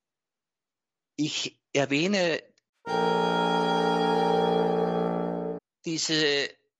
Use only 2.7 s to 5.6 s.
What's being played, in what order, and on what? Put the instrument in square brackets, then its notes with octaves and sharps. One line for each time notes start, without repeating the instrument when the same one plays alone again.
[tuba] A#1 [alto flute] A4 [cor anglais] A#4 [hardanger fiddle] G5 G#5